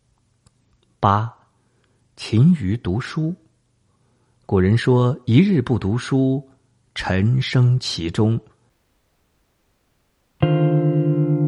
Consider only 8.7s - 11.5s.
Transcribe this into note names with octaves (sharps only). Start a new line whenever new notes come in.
D3 D#3 F4 C5